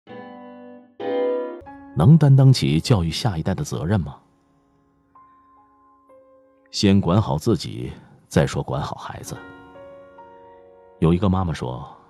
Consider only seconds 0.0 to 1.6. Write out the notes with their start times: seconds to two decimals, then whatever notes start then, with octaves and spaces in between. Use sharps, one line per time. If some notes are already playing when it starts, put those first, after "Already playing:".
0.07 G2 B3
1.00 B3 C#4 D#4 F4 G4 B4